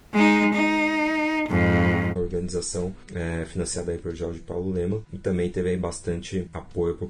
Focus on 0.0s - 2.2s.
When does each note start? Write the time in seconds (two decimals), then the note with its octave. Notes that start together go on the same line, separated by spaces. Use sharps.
0.13 G#3 D#4
0.53 D#4
1.48 F2 G#2